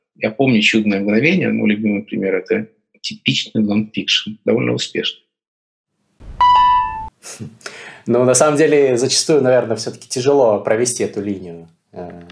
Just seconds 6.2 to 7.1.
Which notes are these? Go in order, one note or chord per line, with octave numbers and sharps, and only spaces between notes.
B5
A5